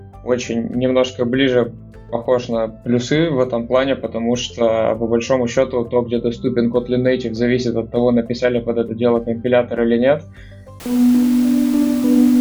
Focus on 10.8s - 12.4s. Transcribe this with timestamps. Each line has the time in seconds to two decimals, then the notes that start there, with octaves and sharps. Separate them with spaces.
10.85 B3
11.14 D4
11.45 D4
11.74 D4
12.04 B3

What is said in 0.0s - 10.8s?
очень немножко ближе похож на плюсы в этом плане, потому что, по большому счету, то, где доступен Kotlin Native, зависит от того, написали под это дело компилятор или нет.